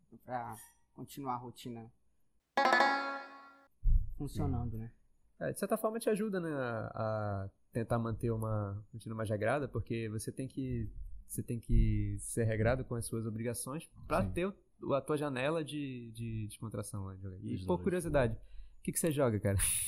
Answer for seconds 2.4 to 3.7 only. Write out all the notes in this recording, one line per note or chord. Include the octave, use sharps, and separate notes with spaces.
C#4
C4
B3
C#4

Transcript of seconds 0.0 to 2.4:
Pra continuar a rotina